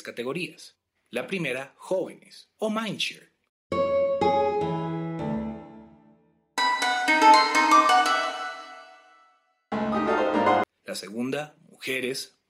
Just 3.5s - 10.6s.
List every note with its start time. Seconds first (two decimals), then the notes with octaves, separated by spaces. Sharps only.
3.72 C#5
4.21 G#4
4.61 E3
5.19 D2
6.58 B5
6.82 F#5
7.08 D#4
7.22 A4
7.34 C6
7.55 D#4
7.71 D6
7.89 F#5
8.06 E5
9.72 C#2 A3
9.92 D#4 G4 D#6
10.05 D#4 F4 F#4 A4 D#5 F5
10.18 C5
10.33 G#2 G3 A#3 D4 A#5
10.46 F4 G#4 C5 D#5 F#5 C6